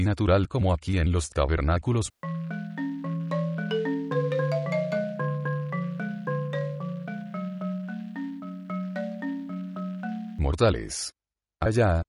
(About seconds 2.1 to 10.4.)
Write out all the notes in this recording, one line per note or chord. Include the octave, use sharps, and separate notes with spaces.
E3
G#3
C#4
E3
E3 D5
G#3
A4
C#4
D3 B4
C5
D3
E5
F3
D#5
G#3 D#5
D3
D3
F3
G#3
D3
D3 C#5
F3
G#3
F#3
F#3
A3
C#4
F#3
F#3
A3 D5
C#4
F#3
F#3
A3